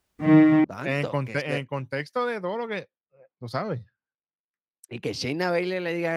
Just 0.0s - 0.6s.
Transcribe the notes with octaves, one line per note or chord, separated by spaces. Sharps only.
D#3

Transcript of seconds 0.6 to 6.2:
tanto, En, que conte- en el contexto de todo lo que. Tú sabes. y que Shayna Baszler le diga